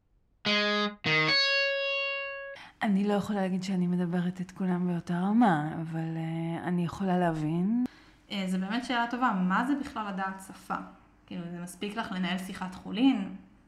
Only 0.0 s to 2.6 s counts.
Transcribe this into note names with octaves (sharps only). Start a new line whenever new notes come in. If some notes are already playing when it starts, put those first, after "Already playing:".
G#3
D#3
C#5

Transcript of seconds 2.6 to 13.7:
אני לא יכולה להגיד שאני מדברת את כולם באותה רמה, אבל uh, אני יכולה להבין. אה, זו באמת שאלה טובה, מה זה בכלל לדעת שפה? כאילו, זה מספיק לך לנהל שיחת חולין?